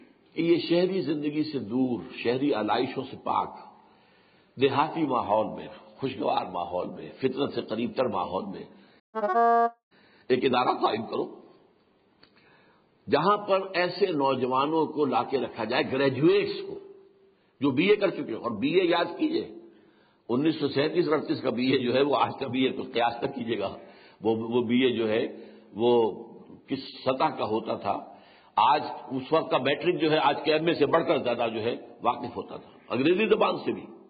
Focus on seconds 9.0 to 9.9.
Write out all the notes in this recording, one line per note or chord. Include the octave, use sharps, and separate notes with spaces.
A3
G#3
F#4
A#3